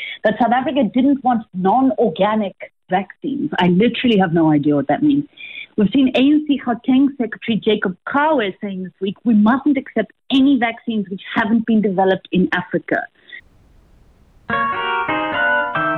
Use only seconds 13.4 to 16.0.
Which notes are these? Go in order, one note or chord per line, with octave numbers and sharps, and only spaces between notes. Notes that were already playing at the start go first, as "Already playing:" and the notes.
A#3 C#5
F#4 G4 A#4
D#4 G#4 C5
B3 D4 F5 B5 F#6
D#3 E5 G5 D6